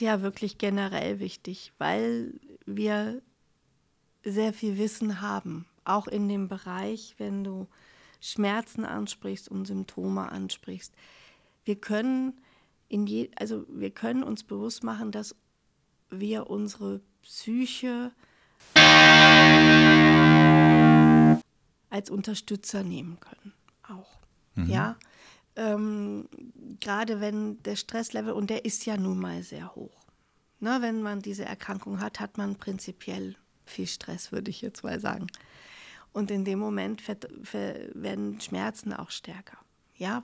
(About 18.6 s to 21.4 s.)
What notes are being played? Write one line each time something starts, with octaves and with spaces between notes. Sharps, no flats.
D#2 D#4